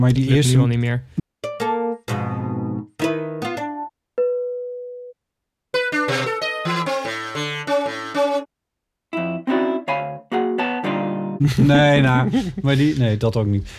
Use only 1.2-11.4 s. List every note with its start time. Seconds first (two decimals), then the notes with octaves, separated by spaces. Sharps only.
1.44 D5
1.60 A#3 A4
2.08 F2 G#2 B2
2.99 D#3 E4 B4
3.42 B3 F4
3.57 D4
4.18 B4
5.74 B4
5.92 D4
6.08 B2
6.26 A4
6.41 D#5
6.65 E3
6.86 C4
7.05 A2
7.35 D3
7.67 C#4
7.86 A2
8.14 C#4
9.13 F2 E4
9.47 C4 C#4 D#4 E4 F#4 D5
9.88 D2 C#5 F5 G#5 B5
10.32 A#3 F#4 G#4 F#5
10.58 B3 C#5 A5
10.83 A#2 D3 G3 D4 D#4 F4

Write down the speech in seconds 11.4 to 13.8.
Nee, nou, maar die, nee, dat ook niet.